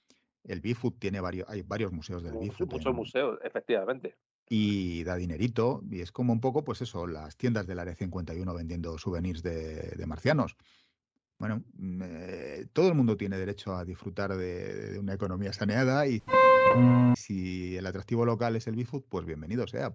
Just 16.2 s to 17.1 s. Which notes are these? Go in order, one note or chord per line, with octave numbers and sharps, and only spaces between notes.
C5
B2